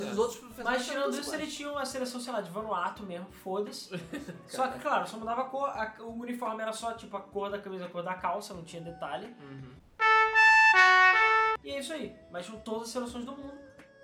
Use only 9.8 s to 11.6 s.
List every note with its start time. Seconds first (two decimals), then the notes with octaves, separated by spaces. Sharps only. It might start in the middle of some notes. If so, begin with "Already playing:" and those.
10.00 A4
10.35 A5
10.74 F#4
11.13 A4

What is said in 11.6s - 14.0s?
E é isso aí. Mas tinham todas as seleções do mundo.